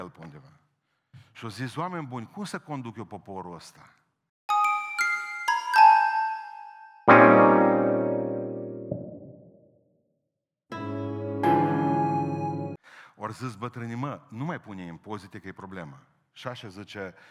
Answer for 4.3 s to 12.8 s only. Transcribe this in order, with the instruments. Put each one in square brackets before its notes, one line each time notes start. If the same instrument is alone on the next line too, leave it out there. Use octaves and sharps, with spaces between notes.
[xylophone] G#5 D#6
D7
F6 C7
A#5 B5 G#6
G#5 A5 G6
[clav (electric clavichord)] A#2 G3 C4 C#4 D#4
[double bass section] G#2 C#4 [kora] E4
[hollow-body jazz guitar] D3 E3 [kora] F3 B4 [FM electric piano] G#5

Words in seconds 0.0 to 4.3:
el pe undeva. Și au zis, oameni buni, cum să conduc eu poporul ăsta?